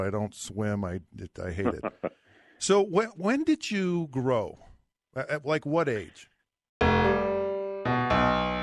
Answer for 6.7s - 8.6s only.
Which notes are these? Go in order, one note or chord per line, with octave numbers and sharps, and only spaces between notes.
F1
G3
B2
B1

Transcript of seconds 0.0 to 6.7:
I don't swim. I I hate it. so when when did you grow? At, like what age?